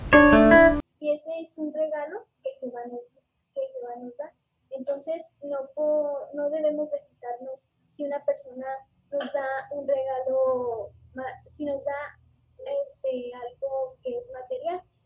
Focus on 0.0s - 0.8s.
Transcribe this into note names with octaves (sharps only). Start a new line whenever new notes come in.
D4 C#5
A3
E4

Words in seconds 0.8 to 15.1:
Y ese es un regalo que Jehová nos, que Jehová nos da. Entonces, no, no debemos de fijarnos si una persona nos da un regalo, si nos da este, algo que es material.